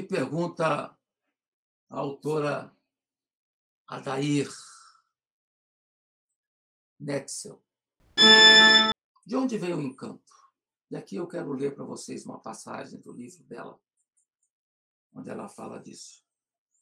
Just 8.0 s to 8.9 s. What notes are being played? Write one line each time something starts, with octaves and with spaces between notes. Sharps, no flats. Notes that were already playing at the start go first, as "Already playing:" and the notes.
A3 A6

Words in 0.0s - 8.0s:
pergunta a autora Adair Netzel.